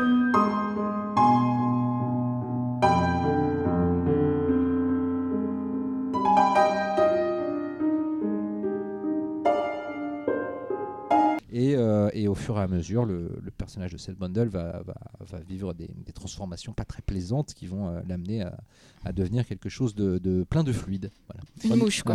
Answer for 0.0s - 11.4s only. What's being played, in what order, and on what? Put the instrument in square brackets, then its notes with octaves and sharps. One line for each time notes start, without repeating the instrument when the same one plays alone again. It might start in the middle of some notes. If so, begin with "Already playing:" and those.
Already playing: [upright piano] B3 [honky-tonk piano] D#6 G6
[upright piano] G#3 [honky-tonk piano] C6 D#6
[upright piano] G#3
[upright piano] B2 [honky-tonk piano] G#5 C6
[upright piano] B2
B2
B2
[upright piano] F2 [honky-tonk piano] G5 B5
[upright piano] D3
F2
D3
C4
C4
G#3
C4
[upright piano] G3 [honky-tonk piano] B5
[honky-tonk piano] G#5
G5 B5
[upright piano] G3 [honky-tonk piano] D#5 G5
[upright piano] F4 [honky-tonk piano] D#5
[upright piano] D4
D#4
G#3
G4
D#4
[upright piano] G#4 [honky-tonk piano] D5 F5
[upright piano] D4
C5
G#4
[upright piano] D#4 [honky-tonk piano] F5 G#5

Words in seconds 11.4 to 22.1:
Et, euh, et au fur et à mesure, le, le personnage de Seth Bundle va, va, va vivre des, des transformations pas très plaisantes qui vont euh, l'amener à, à devenir quelque chose de, de plein de fluide. Voilà. Une mouche, quoi.